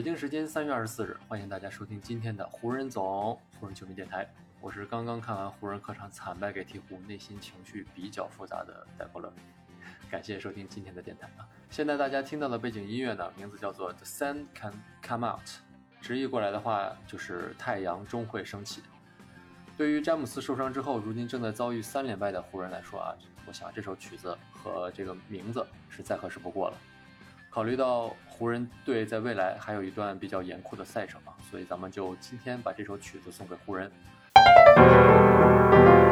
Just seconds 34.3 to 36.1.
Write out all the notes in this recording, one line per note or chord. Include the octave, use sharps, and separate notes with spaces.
G5
F5
E5
D5
E2 B2 G3 C5
B4
E2 B2 G3 A4
E2 B2 G3
E2 B2 G3 G4
F4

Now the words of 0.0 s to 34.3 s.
北京时间三月二十四日，欢迎大家收听今天的湖人总湖人球迷电台。我是刚刚看完湖人客场惨败给鹈鹕，内心情绪比较复杂的戴伯乐。感谢收听今天的电台啊！现在大家听到的背景音乐呢，名字叫做《The Sun Can Come Out》，直译过来的话就是太阳终会升起。对于詹姆斯受伤之后，如今正在遭遇三连败的湖人来说啊，我想这首曲子和这个名字是再合适不过了。考虑到湖人队在未来还有一段比较严酷的赛程啊，所以咱们就今天把这首曲子送给湖人，